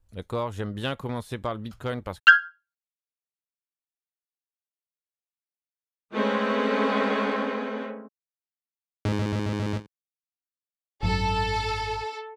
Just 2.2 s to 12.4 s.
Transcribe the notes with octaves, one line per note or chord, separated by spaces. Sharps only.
F6 G6 G#6
G#3 A3 C4 C#4 B4
G#2
G#1 F#2 F#3 A4